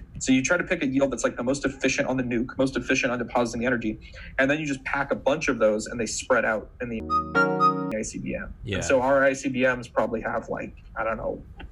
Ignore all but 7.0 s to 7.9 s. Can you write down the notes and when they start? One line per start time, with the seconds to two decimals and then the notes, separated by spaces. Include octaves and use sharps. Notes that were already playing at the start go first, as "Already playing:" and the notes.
Already playing: D#2 D#3 F#3
7.10 D#6
7.35 D#3 F#3 C#4 F#4 A#4 F6
7.60 D#6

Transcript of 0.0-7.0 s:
So you try to pick a yield that's like the most efficient on the nuke, most efficient on depositing the energy, and then you just pack a bunch of those and they spread out in the